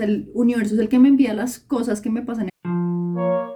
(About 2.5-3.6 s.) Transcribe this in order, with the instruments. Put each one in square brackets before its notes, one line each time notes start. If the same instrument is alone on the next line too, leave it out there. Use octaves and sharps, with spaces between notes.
[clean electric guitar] F3
[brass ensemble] A#3 C#5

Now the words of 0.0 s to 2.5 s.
el universo es el que me envía las cosas que me pasan